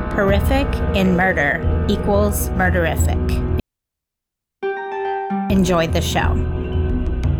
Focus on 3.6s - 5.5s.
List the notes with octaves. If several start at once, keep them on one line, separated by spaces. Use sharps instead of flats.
G4
A#5
A5
G5
G3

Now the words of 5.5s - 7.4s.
Enjoy the show.